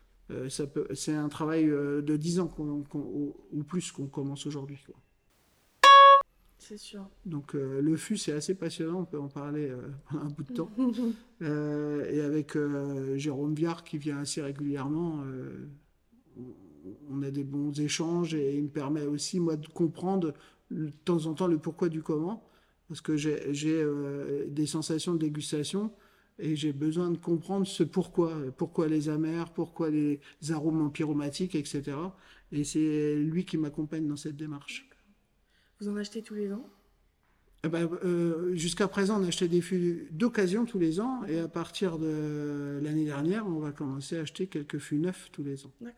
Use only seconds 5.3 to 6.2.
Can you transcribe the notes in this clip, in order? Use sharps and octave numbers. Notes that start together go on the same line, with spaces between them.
C#5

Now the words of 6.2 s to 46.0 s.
C'est sûr. Donc euh, le fût c'est assez passionnant, on peut en parler euh, pendant un bout de temps. Euh, et avec Jérôme Viard qui vient assez régulièrement, on- on a des bons échanges et il me permet aussi moi de comprendre de temps en temps le pourquoi du comment, parce que j'ai euh, des sensations de dégustation et j'ai besoin de comprendre ce pourquoi, pourquoi les amers, pourquoi les arômes empyromatiques, etc. Et c'est lui qui m'accompagne dans cette démarche. Vous en achetez tous les ans? Eh ben, euh, Jusqu'à présent, on achetait des fûts d'occasion tous les ans, et à partir de l'année dernière, on va commencer à acheter quelques fûts neufs tous les ans.